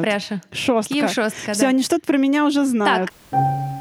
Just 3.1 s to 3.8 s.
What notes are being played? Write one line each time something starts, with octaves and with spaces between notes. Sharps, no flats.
C#3 G5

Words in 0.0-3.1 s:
Пряша. Шостка. Киев шостка, Все, да. они что-то про меня уже знают.